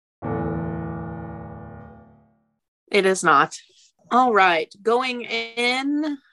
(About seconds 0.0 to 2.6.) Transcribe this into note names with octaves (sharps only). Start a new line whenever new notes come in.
D1 E2 A4